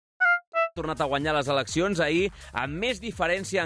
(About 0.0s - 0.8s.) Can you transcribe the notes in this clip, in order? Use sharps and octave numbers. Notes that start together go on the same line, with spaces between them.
F#5
F5
E5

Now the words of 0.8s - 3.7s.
tornat a guanyar les eleccions ahir amb més diferència